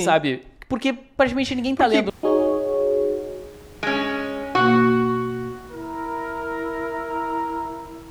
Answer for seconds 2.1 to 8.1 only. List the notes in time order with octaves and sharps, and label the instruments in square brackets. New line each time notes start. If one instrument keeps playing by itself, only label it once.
[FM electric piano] D#4 F#4 G#4 C#5
[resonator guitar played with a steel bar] G#3 C#4
[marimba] B2 A#3 [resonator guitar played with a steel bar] F#4
[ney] E4 [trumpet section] A#4